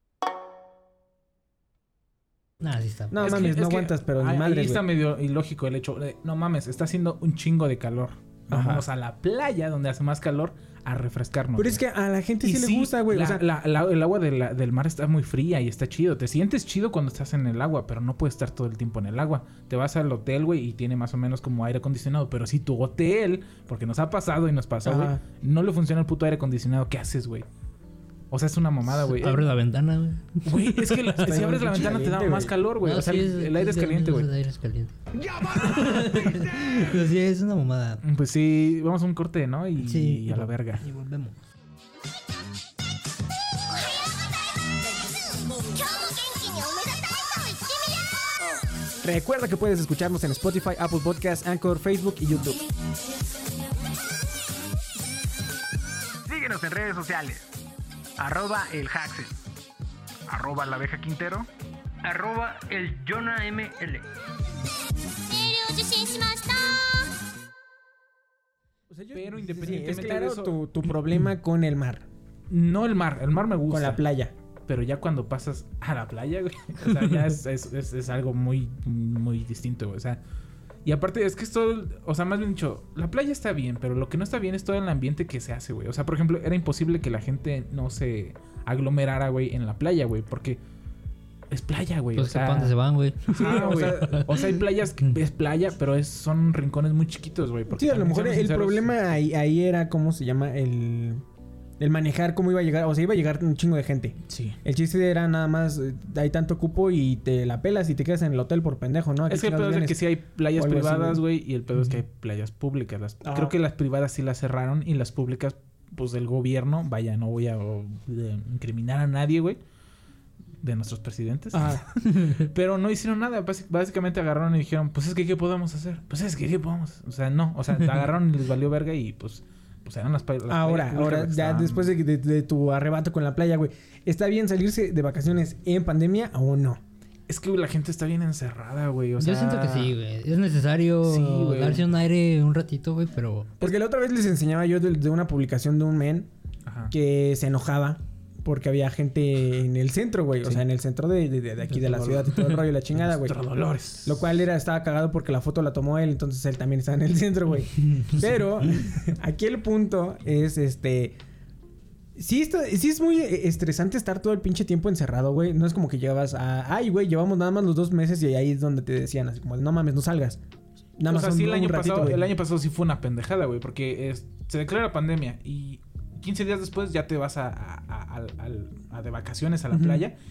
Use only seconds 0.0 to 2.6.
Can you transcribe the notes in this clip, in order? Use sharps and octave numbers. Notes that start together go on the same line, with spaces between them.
F#3 F#4